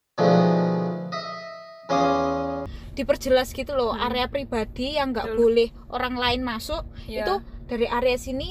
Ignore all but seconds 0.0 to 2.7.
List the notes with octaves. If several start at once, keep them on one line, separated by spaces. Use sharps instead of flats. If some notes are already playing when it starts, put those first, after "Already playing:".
B2 D3 D#3 F3 G#3 A3
D#5 E5
E2 C#4 F4 C6 D6 D#6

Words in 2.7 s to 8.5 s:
diperjelas gitu loh Hmm. area pribadi yang nggak boleh orang lain masuk Iya. itu dari area sini